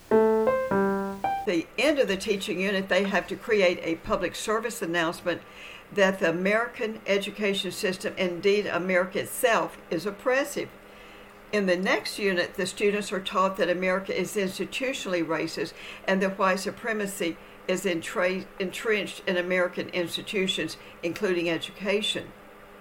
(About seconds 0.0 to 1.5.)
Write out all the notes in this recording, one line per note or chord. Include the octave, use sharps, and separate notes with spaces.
A3
C5
G3
G5